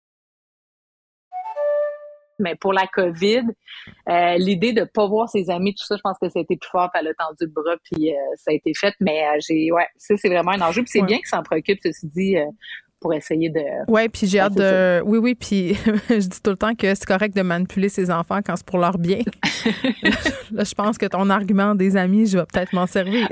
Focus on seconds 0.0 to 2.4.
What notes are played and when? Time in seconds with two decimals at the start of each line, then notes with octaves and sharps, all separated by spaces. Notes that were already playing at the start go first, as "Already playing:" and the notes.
1.32 F#5
1.44 A5
1.56 D5